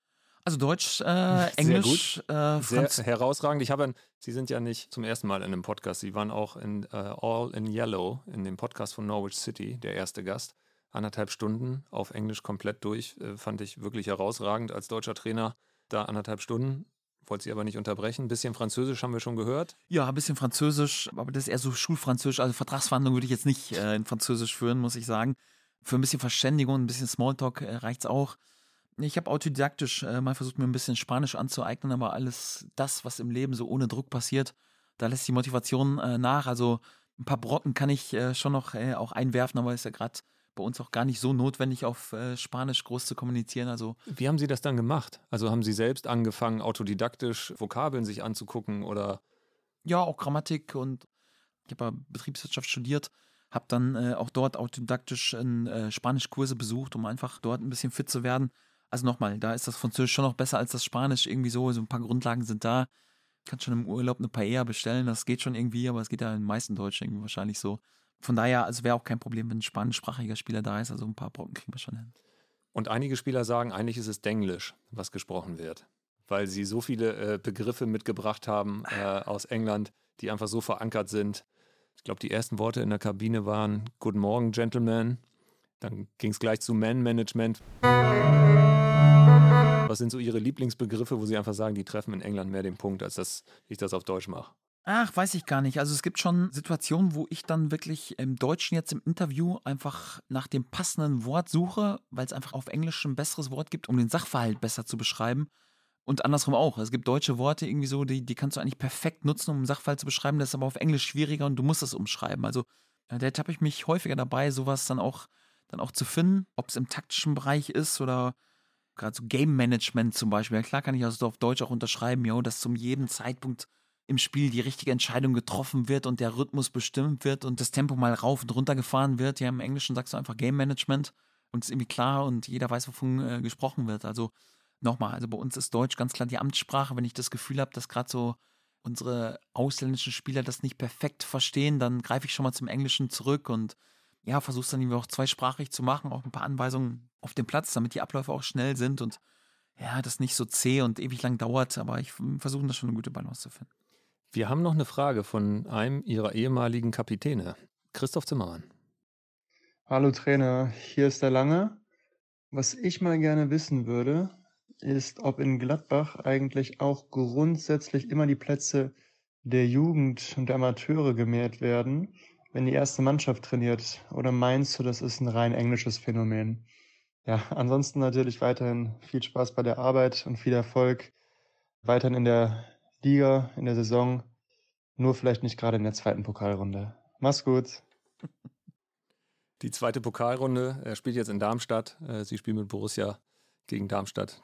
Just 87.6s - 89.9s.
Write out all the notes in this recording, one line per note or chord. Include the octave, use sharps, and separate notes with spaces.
B2 B3
A3
G#3
D3 A3
A3
G#3
A3
D3
B3
A3
B3
A3